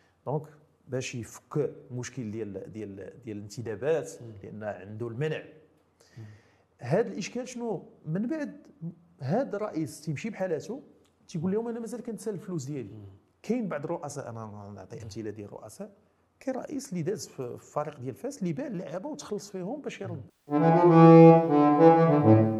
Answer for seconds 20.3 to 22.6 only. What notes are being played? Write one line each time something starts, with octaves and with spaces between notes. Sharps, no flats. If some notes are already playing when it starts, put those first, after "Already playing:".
D3
E3
F3
E3
D3
E3
E3
D3
A2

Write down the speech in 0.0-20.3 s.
donc باش يفك المشكل ديال ديال ديال الانتدابات لأن عنده المنع. هذا الإشكال شنو؟ من بعد هذا الرئيس تيمشي بحالاته تيقول لهم أنا مازال كنتسال الفلوس ديالي. كاين بعض الرؤساء أنا نعطي أمثلة ديال الرؤساء كاين رئيس اللي داز في الفريق ديال فاس اللي باع اللعابة وتخلص فيهم باش يرد